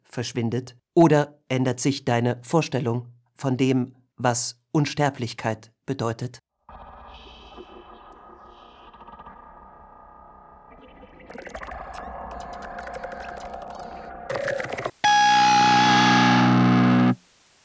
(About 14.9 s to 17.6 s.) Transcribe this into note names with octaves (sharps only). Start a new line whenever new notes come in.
B1 G#5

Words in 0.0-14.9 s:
verschwindet? Oder ändert sich deine Vorstellung von dem, was Unsterblichkeit bedeutet?